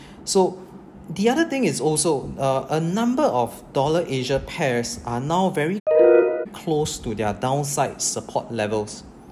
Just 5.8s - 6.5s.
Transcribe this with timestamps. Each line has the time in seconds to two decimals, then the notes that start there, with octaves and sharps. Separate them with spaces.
5.87 D#5
5.91 A#4
5.95 B4
5.99 F4
6.04 F#4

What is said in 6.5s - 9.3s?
close to their downside support levels.